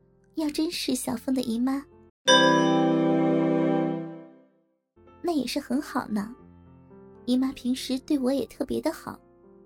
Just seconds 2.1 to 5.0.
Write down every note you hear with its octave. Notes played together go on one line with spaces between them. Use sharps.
E3 G3 C4 C5 B5 G#6